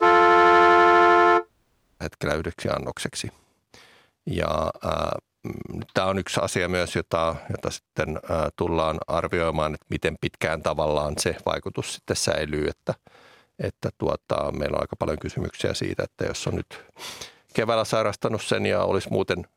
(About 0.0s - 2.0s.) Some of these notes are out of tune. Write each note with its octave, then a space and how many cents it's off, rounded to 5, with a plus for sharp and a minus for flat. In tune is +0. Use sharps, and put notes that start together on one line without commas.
F4 +0 A4 +0